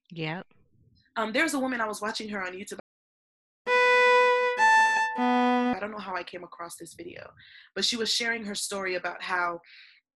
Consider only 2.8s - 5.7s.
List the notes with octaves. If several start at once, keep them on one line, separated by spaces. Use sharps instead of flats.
B4
A5
B3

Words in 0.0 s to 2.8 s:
Yep. Um, there's a woman I was watching her on YouTube.